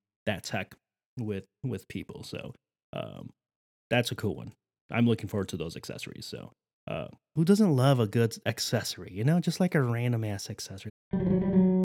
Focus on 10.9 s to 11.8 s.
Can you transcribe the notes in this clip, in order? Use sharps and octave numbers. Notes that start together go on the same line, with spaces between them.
G3
F#3
F3
F#3
G3
F#3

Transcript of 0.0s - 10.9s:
that tech with with people. So um, that's a cool one. I'm looking forward to those accessories. So uh, who doesn't love a good accessory? You know, just like a random ass accessory.